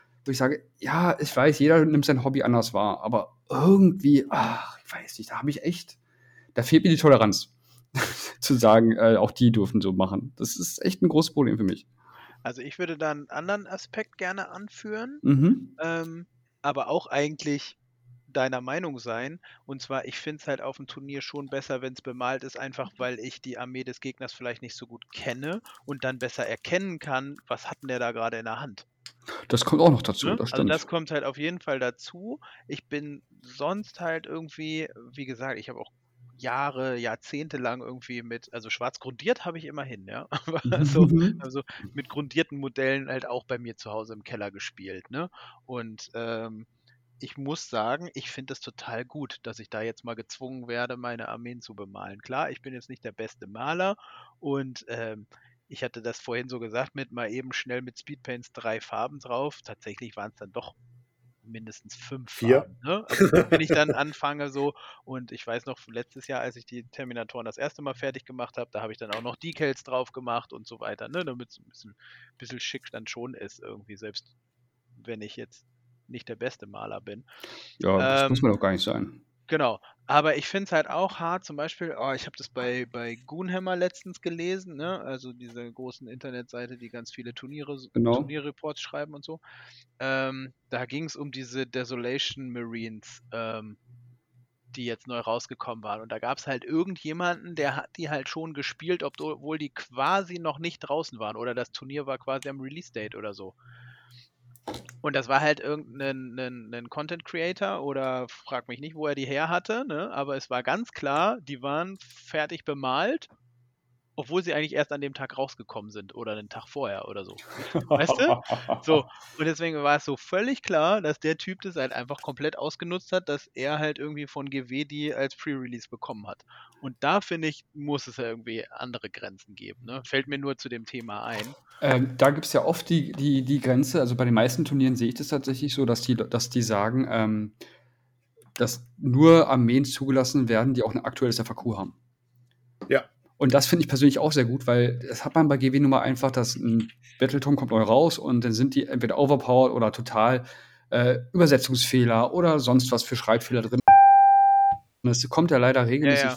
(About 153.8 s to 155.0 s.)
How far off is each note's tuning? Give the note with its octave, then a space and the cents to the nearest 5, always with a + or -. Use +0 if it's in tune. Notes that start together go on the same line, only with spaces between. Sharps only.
G5 +15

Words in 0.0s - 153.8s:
Wo ich sage, ja, ich weiß, jeder nimmt sein Hobby anders wahr, aber irgendwie, ach, ich weiß nicht, da habe ich echt, da fehlt mir die Toleranz. zu sagen, äh, auch die dürfen so machen. Das ist echt ein großes Problem für mich. Also ich würde da einen anderen Aspekt gerne anführen, mhm. ähm, aber auch eigentlich deiner Meinung sein. Und zwar, ich finde es halt auf dem Turnier schon besser, wenn es bemalt ist, einfach weil ich die Armee des Gegners vielleicht nicht so gut kenne und dann besser erkennen kann, was hat denn der da gerade in der Hand. Das kommt auch noch dazu. Ne? Das also das kommt halt auf jeden Fall dazu. Ich bin sonst halt irgendwie, wie gesagt, ich habe auch Jahre, Jahrzehnte lang irgendwie mit, also schwarz grundiert habe ich immerhin, ja. Aber so, mhm. also mit grundierten Modellen halt auch bei mir zu Hause im Keller gespielt, ne? Und ähm, ich muss sagen, ich finde es total gut, dass ich da jetzt mal gezwungen werde, meine Armeen zu bemalen. Klar, ich bin jetzt nicht der beste Maler und ähm, ich hatte das vorhin so gesagt, mit mal eben schnell mit Speedpaints drei Farben drauf. Tatsächlich waren es dann doch mindestens fünf Vier. Farben. Ne? Also, wenn ich dann anfange so und ich weiß noch letztes Jahr, als ich die Terminatoren das erste Mal fertig gemacht habe, da habe ich dann auch noch Decals drauf gemacht und so weiter, ne? damit es ein bisschen, bisschen schick dann schon ist irgendwie, selbst wenn ich jetzt nicht der beste Maler bin. Ja, das ähm, muss man doch gar nicht sein. Genau. Aber ich finde es halt auch hart, zum Beispiel, oh, ich habe das bei, bei Goonhammer letztens gelesen, ne? also diese großen Internetseite, die ganz viele Turniere, genau. Turnierreports schreiben und so. Ähm, da ging es um diese Desolation Marines, ähm, die jetzt neu rausgekommen waren. Und da gab es halt irgendjemanden, der hat die halt schon gespielt, obwohl die quasi noch nicht draußen waren oder das Turnier war quasi am Release-Date oder so. Und das war halt irgendein ein, ein Content Creator oder frag mich nicht, wo er die her hatte, ne? aber es war ganz klar, die waren fertig bemalt obwohl sie eigentlich erst an dem Tag rausgekommen sind oder einen Tag vorher oder so. Weißt du? So, und deswegen war es so völlig klar, dass der Typ das halt einfach komplett ausgenutzt hat, dass er halt irgendwie von GW die als Pre-Release bekommen hat. Und da finde ich, muss es ja irgendwie andere Grenzen geben. Ne? Fällt mir nur zu dem Thema ein. Ähm, da gibt es ja oft die, die, die Grenze, also bei den meisten Turnieren sehe ich das tatsächlich so, dass die, dass die sagen, ähm, dass nur Armeen zugelassen werden, die auch ein aktuelles FAQ haben. Und das finde ich persönlich auch sehr gut, weil das hat man bei GW Nummer einfach, dass ein Battleton kommt neu raus und dann sind die entweder overpowered oder total äh, Übersetzungsfehler oder sonst was für Schreibfehler drin.